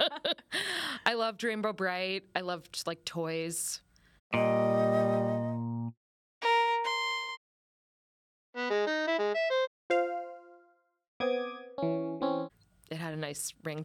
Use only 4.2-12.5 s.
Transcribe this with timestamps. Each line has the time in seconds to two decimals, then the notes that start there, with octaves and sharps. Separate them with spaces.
4.34 A#2 G3 D#5
6.42 A#4
6.84 C6
8.57 B3
8.70 G#3
8.87 D#4
9.07 E4
9.19 G#3
9.34 E5
9.50 C5
9.90 F4 C5 F5
11.20 B3 C4 D6 D#6 G#6
11.78 E3 C#4
12.21 E3 C4 C#4